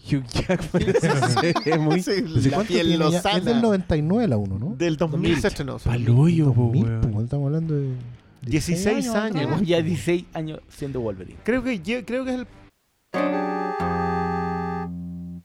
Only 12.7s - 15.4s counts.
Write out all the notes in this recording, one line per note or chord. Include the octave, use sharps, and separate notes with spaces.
F#3 C#4 D4 C5 D#5
G4 G#4 A5
F2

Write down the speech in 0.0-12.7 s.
Hugh Jackman ve muy Sí, ¿y la piel. Es del 99 la 1, ¿no? Del 2000 se estrenó. sí. paloyo, po, 2000, weón. pues, estamos hablando de 16 años. Llevamos ya 16 años siendo Wolverine. Creo que, creo que es el